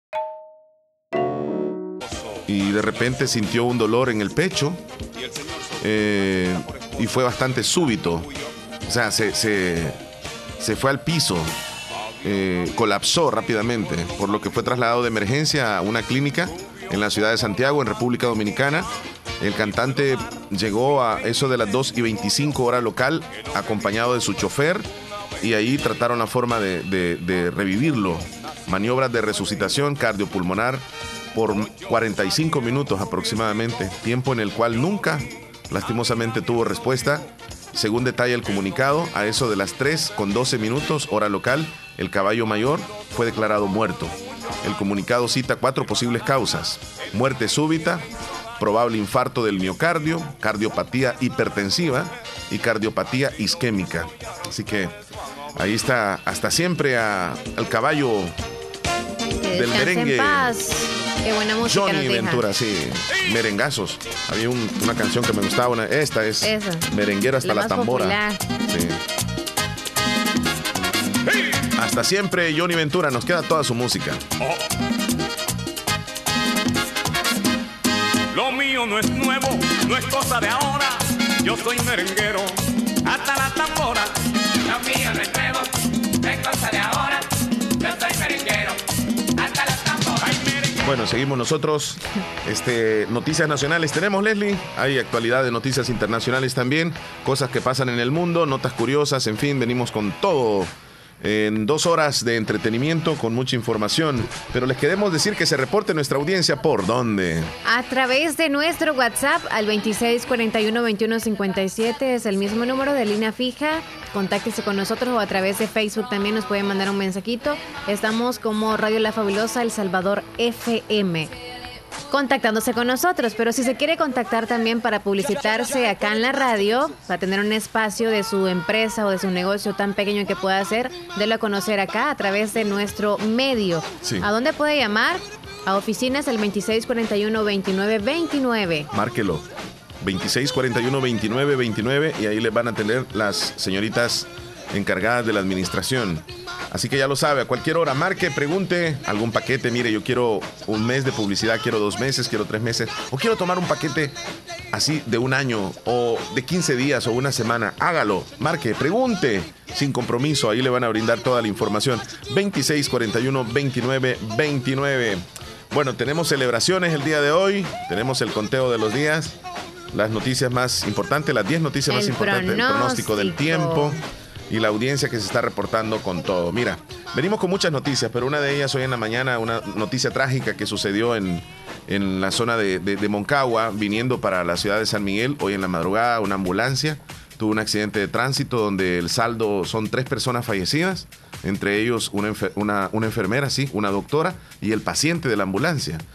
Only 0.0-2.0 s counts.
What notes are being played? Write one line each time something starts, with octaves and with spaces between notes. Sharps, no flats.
D#5 A5
F1 D2 F#4 E5 F5 B6
F#3 D#4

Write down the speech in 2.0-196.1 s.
Y de repente sintió un dolor en el pecho. Eh, y fue bastante súbito. O sea, se, se fue al piso eh, colapsó rápidamente, por lo que fue trasladado de emergencia a una clínica en la ciudad de Santiago, en República Dominicana. El cantante llegó a eso de las 2 y 25 horas local, acompañado de su chofer, y ahí trataron la forma de, de revivirlo. Maniobras de resucitación cardiopulmonar por 45 minutos aproximadamente, tiempo en el cual nunca, lastimosamente, tuvo respuesta. Según detalla el comunicado, a eso de las 3 con 12 minutos, hora local, el caballo mayor fue declarado muerto. El comunicado cita cuatro posibles causas. Muerte súbita, probable infarto del miocardio, cardiopatía hipertensiva y cardiopatía isquémica. Así que ahí está, hasta siempre al caballo del merengue. Qué buena música Johnny Ventura, sí. Merengazos. Había una canción que me gustaba. esta es merenguero hasta la, tambora. Sí. Hasta siempre, Johnny Ventura. Nos queda toda su música. Lo mío no es nuevo, no es cosa de ahora. Yo soy merenguero, hasta la tambora. Lo mío Bueno, seguimos nosotros. Este, noticias nacionales tenemos, Leslie. Hay actualidad de noticias internacionales también. Cosas que pasan en el mundo, notas curiosas, en fin, venimos con todo en dos horas de entretenimiento con mucha información. Pero les queremos decir que se reporte nuestra audiencia por dónde. A través de nuestro WhatsApp al 2641-2157 es el mismo número de línea fija. Contáctese con nosotros o a través de Facebook también nos pueden mandar un mensajito. Estamos como Radio La Fabulosa El Salvador FM contactándose con nosotros. Pero si se quiere contactar también para publicitarse acá en la radio, para tener un espacio de su empresa o de su negocio tan pequeño que pueda hacer, délo a conocer acá a través de nuestro medio. ¿A dónde puede llamar? A oficinas el 2641-2929. Márquelo. 2641-2929 y ahí les van a tener las señoritas encargadas de la administración. Así que ya lo sabe, a cualquier hora marque, pregunte algún paquete, mire, yo quiero un mes de publicidad, quiero dos meses, quiero tres meses, o quiero tomar un paquete así de un año, o de 15 días, o una semana, hágalo, marque, pregunte, sin compromiso, ahí le van a brindar toda la información. 26 41 29 29. Bueno, tenemos celebraciones el día de hoy, tenemos el conteo de los días, las noticias más importantes, las 10 noticias más importantes, el pronóstico del tiempo y la audiencia que se está reportando con todo. Mira, venimos con muchas noticias, pero una de ellas hoy en la mañana, una noticia trágica que sucedió en, en la zona de, de, Moncagua, viniendo para la ciudad de San Miguel, hoy en la madrugada, una ambulancia tuvo un accidente de tránsito donde el saldo son tres personas fallecidas, entre ellos una, una, una, enfermera, sí, una doctora y el paciente de la ambulancia.